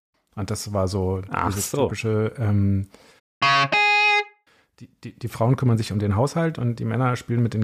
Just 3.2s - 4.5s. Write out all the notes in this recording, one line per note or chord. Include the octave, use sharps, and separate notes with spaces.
C#3
G#4